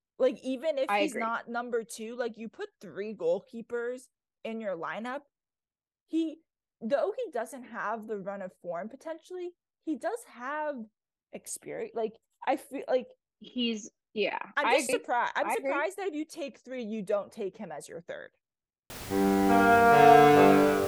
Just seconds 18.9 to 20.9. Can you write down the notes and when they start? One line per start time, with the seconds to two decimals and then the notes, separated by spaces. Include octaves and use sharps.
19.07 G2
19.49 A#3
19.92 D3
20.35 G2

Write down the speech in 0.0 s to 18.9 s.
Like even if I he's agree. not number two, like you put three goalkeepers in your lineup. He though he doesn't have the run of form potentially, he does have experience. Like I feel like He's yeah. I'm just agree. surprised. I'm I agree. surprised that if you take three, you don't take him as your third.